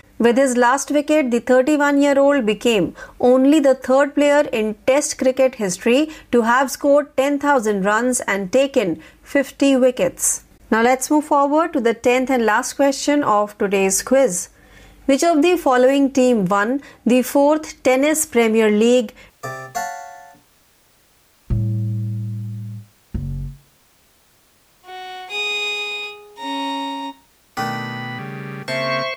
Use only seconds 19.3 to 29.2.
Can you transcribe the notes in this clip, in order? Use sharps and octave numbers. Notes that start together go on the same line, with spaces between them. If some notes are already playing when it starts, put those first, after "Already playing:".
C3 D5
C#5 F5 F#5 A5 B5
A2 G3
F#1
F#4
G#4 D#6
C#4 A#5
B2 D#3 A3 D4 B5
C#3 G3
C#3 A#3 C4 C5 E5 A5 C#6